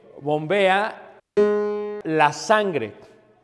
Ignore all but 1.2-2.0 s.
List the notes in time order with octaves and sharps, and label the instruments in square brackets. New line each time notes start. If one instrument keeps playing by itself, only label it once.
[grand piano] G#3